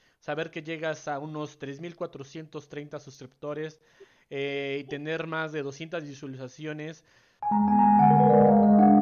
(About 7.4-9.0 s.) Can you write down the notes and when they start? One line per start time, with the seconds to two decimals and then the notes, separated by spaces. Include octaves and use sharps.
7.43 G#5
7.51 G#3 A#5
7.68 B3 G#5
7.79 A#5
7.83 G#3 G#5
7.99 D3 F#5
8.11 A#4
8.15 G#3 B4
8.29 G#3 D5
8.38 D#5
8.47 G#3 F5
8.63 G#3 D#5
8.78 D4 F#5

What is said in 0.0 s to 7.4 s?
saber que llegas a unos 3.430 suscriptores eh, y tener más de 200 visualizaciones,